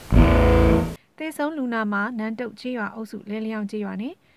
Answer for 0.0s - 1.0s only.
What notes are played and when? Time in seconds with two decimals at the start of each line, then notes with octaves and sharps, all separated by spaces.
0.12 A1 E2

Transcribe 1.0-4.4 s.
သေဆုံးလူနာမှာနန်းတုတ်ချေးရွာအုပ်စုလဲလျောင်းချေးရွာနဲ့